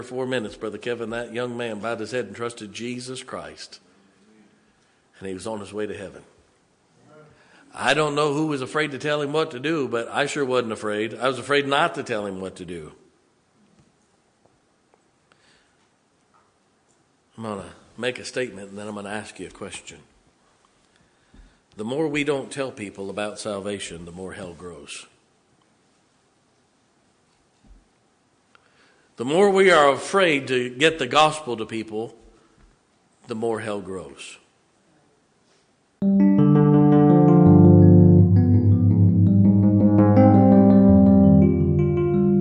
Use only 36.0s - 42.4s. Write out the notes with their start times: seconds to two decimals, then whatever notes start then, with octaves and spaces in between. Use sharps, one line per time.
36.02 G3
36.20 D4
36.38 D3
36.56 D3
36.74 D3
36.92 D3
37.10 F3
37.28 F4
37.46 G2
37.64 F3
37.82 B3
38.00 G2
38.19 G#2
38.36 B3
38.54 G#2
38.72 F3
38.90 G#2
39.09 G#2
39.27 G3
39.44 G#2
39.63 G#2
39.80 G#2
39.99 G#2
40.17 C4
40.34 G3
40.52 G3
40.71 G3
40.88 F2
41.06 G3
41.24 D#3
41.42 F4
41.60 D3
41.79 F4
41.97 F4
42.14 G3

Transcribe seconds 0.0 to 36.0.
or four minutes, Brother Kevin, that young man bowed his head and trusted Jesus Christ. And he was on his way to heaven. I don't know who was afraid to tell him what to do, but I sure wasn't afraid. I was afraid not to tell him what to do. I'm going to make a statement and then I'm going to ask you a question. The more we don't tell people about salvation, the more hell grows. The more we are afraid to get the gospel to people, the more hell grows.